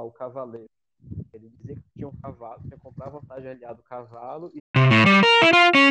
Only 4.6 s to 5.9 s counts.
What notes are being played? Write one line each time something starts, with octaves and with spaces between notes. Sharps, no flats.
C3
A2
G3
A#4
E4
F4
C#4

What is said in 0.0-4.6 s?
o cavaleiro, ele dizia que tinha um cavalo, tinha que comprar a vantagem aliado do cavalo e